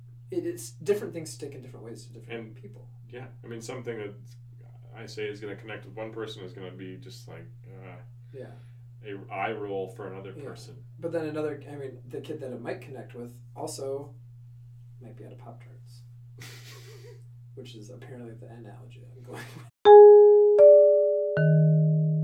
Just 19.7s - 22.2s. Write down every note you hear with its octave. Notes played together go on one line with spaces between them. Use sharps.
G#4 G#5
D5
D#3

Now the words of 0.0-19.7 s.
It, it's different things stick in different ways to different And- people. Yeah, I mean something that I say is going to connect with one person is going to be just like uh, Yeah. a eye roll for another Yeah. person. But then another, I mean, the kid that it might connect with also might be out of Pop Tarts, which is apparently the analogy I'm going with.